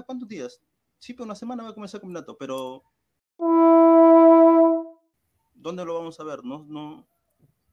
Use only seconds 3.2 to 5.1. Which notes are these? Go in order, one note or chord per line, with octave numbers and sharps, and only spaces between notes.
E4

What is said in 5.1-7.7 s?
¿dónde lo vamos a ver? No, no,